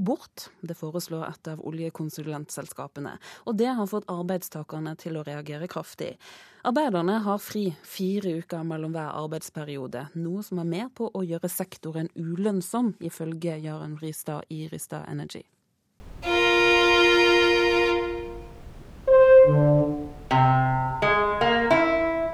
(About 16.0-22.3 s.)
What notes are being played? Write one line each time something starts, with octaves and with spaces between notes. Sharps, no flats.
F4 A#4
C5
D3
C3
G#3
A#3
E4